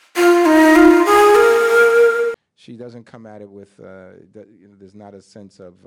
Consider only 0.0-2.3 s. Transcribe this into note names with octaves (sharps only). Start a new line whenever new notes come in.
F4
D#4
F4
G#4
A#4